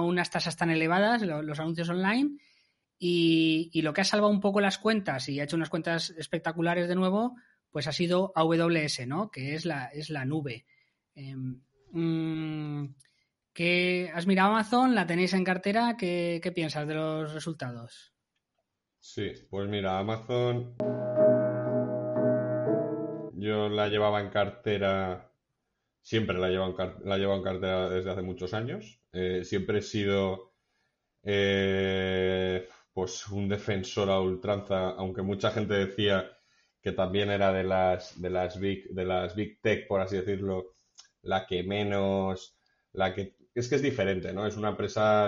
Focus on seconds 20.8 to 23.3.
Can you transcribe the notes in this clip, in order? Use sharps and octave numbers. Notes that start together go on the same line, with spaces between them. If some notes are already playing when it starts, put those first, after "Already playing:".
Already playing: B2 G#3 D#4
B2 G#3 D#4
B2 G#3 D#4
B2 G#3 D#4
D#3 A3 E4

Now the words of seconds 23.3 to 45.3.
yo la llevaba en cartera, siempre la llevo en, la llevo en cartera desde hace muchos años. Eh, siempre he sido... Eh, pues un defensor a ultranza, aunque mucha gente decía que también era de las de las big de las big tech por así decirlo, la que menos la que es que es diferente, ¿no? Es una empresa